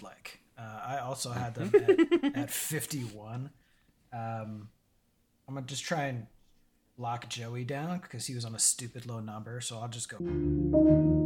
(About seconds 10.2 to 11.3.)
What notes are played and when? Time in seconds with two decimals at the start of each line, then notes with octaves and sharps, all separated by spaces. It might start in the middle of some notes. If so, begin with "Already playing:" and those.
Already playing: F3
10.28 D2
10.43 D2
10.58 F3
10.73 F3 D#4 D#5
10.89 D#2
11.03 F3